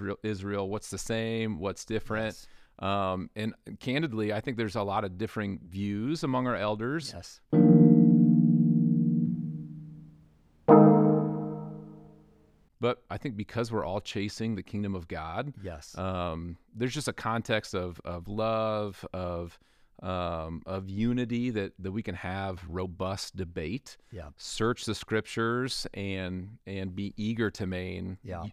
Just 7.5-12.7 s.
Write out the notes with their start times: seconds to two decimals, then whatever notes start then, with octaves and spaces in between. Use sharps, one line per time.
7.53 D#3 F3 F#3 A3 A#3 D4
10.68 D#3 G#3 A#3 D#4 G#4 A4